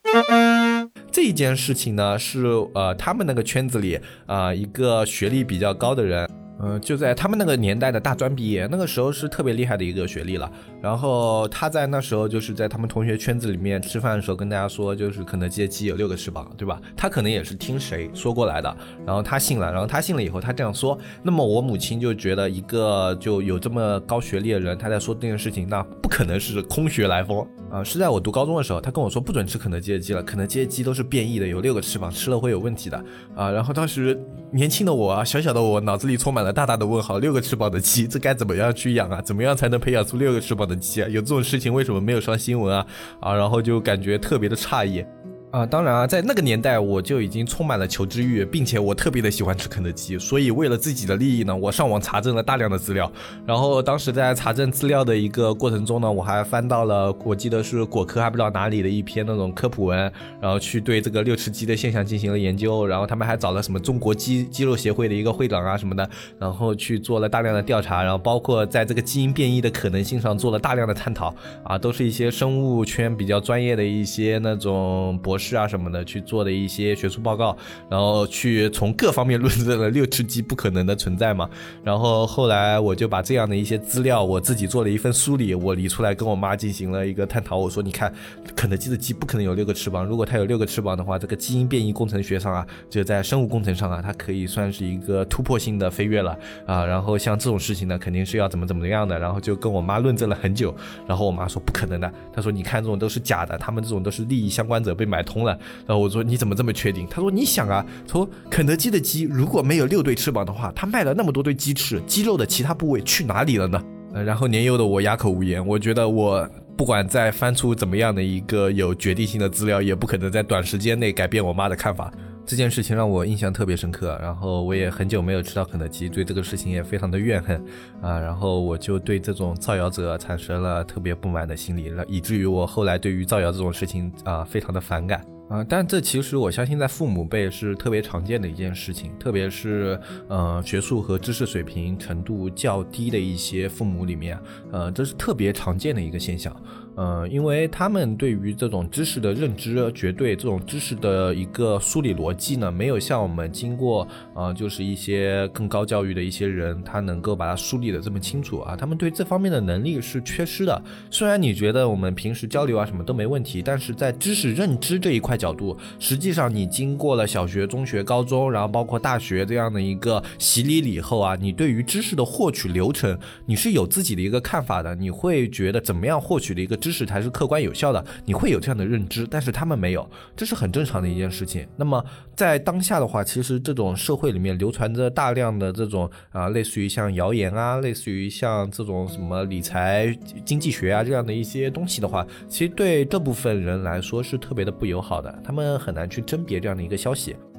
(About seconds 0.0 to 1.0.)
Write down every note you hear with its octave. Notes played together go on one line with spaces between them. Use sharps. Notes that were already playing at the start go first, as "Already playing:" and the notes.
A4
A#3
D5
A#3